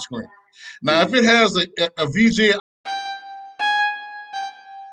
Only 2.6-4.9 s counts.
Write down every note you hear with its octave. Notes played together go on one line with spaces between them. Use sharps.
G5
G#5
G5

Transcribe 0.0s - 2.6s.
screen. Now, if it has a, a VGA